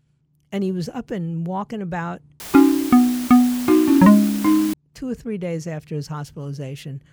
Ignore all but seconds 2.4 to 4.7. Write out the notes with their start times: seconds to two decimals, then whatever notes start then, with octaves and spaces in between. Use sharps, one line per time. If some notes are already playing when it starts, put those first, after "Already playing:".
2.54 C#4 D#4 F#4
2.92 B3
3.31 B3
3.68 D#4 F#4
3.87 C#4 E4
4.01 F#3
4.06 G#3
4.44 D#4